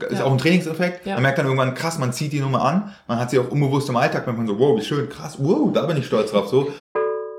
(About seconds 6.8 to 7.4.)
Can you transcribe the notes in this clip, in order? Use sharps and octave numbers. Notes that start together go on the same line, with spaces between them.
F#4 A4 D5 B5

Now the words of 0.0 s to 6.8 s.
Ist ja. auch ein Trainingseffekt. Ja. Man merkt dann irgendwann, krass, man zieht die Nummer an. Man hat sie auch unbewusst im Alltag, wenn man so, wow, wie schön, krass, wow, da bin ich stolz drauf, so.